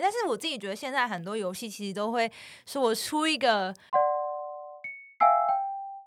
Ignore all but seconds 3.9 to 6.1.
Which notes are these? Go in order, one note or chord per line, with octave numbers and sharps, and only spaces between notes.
D5 F#5 C6
C#7
E5 F5 G5 G#5 E6 C7
G5